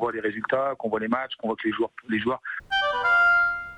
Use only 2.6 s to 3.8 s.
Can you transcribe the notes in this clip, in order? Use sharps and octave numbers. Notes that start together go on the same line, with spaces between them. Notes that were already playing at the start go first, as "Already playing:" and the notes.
G5
D5
B4
F5